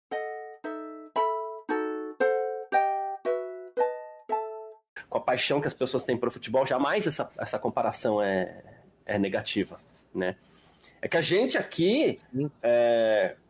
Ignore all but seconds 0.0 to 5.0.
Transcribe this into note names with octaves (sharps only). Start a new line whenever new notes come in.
A4 D#5 F#5
D#4 A4 E5
A4 E5 B5
D#4 F#4 A4
A4 C5 F#5
G4 D#5 G5
F#4 B4 E5
B4 D#5 A5
A4 E5 A5